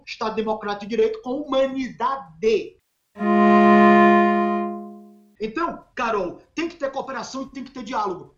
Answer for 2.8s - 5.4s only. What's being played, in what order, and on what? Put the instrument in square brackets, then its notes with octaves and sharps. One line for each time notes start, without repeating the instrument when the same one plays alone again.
[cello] G#3 F4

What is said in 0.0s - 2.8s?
Estado Democrático de Direito com humanidade.